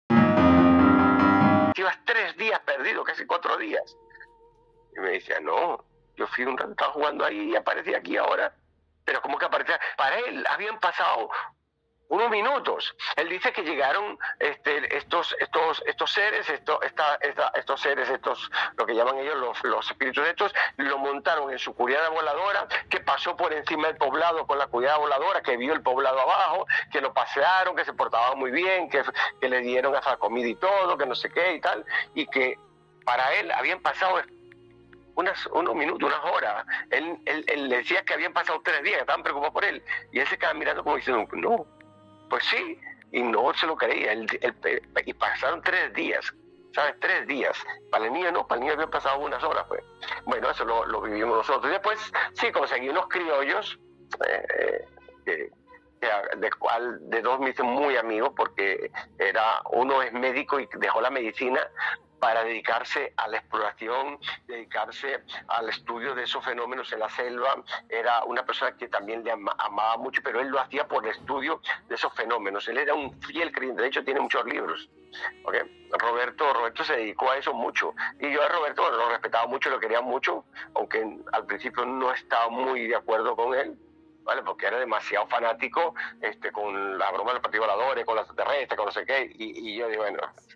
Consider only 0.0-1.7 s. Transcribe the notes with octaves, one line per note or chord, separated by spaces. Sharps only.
A#2
G#2
F2
F2
G2
G2
G2
G#2